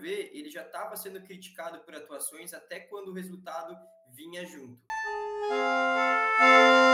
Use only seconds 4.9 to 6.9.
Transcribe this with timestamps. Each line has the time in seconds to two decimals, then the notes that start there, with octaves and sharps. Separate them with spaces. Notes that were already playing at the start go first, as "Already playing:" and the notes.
Already playing: A5
5.05 G#4
5.42 G#5
5.50 C4 F5
5.95 A4
6.40 C4 F5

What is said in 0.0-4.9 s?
ver, ele já estava sendo criticado por atuações até quando o resultado vinha junto.